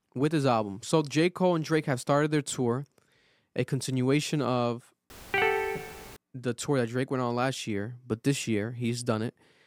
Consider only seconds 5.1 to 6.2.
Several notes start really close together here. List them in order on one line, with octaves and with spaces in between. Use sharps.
G4 F#5 A4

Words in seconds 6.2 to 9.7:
the tour that Drake went on last year, but this year he's done it.